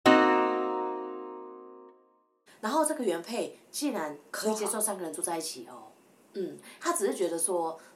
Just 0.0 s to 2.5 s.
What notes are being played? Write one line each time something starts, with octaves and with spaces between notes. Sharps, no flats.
A#3 C4 D#4 F#4